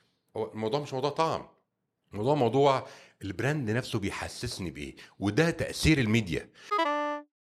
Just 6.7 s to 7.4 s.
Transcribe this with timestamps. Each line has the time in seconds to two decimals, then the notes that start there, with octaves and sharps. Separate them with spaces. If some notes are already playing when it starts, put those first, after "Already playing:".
6.71 G#4
6.78 E4
6.85 D4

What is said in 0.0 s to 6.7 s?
الموضوع مش موضوع طعم. الموضوع موضوع ال brand نفسه بيحسسني بايه وده تأثير الميديا.